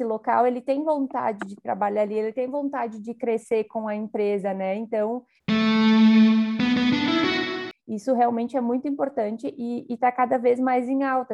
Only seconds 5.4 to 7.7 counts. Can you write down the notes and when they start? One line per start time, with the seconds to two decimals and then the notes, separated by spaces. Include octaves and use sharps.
5.49 A3
6.60 B3
6.77 B3
6.92 D4
7.08 E4
7.24 F#4